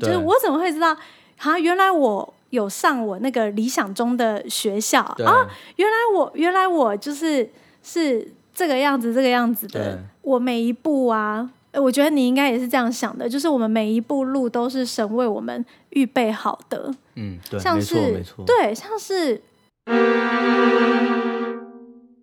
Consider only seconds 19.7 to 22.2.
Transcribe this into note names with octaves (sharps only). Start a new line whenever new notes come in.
A#3 B3 G4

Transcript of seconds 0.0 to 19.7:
就是我怎么会知道？啊，原来我有上我那个理想中的学校啊！原来我原来我就是是这个样子，这个样子的。我每一步啊。我觉得你应该也是这样想的，就是我们每一步路都是神为我们预备好的。嗯，对，像是。对，像是